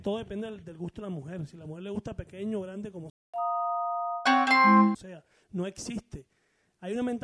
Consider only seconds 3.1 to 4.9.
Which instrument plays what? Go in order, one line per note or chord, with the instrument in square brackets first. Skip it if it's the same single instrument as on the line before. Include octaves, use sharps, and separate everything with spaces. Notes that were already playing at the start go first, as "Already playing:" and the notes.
[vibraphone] F5 A#5 D#6
[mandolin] C4 C#5 F#5
C4 C6
[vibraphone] G#3 E4